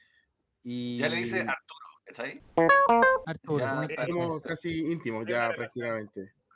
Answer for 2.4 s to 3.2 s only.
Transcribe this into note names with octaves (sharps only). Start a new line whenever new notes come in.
E3
C#5
A#3
C5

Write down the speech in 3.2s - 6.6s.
Arturo, ya, casi íntimos ya prácticamente.